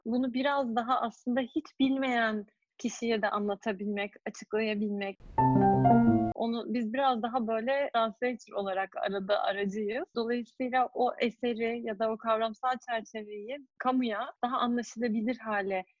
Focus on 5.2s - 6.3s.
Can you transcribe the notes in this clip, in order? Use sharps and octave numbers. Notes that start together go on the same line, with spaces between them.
C3 A5
G3
G5
C3
F5
A#3
A2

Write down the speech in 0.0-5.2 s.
Bunu biraz daha aslında hiç bilmeyen kişiye de anlatabilmek, açıklayabilmek.